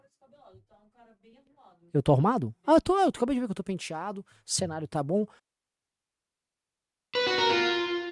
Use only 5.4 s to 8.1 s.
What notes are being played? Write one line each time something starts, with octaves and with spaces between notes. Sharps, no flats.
B4
F#4
A#4
F4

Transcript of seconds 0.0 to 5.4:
Eu tô arrumado? Ah, eu tô, eu acabei de ver que eu tô penteado, o cenário tá bom.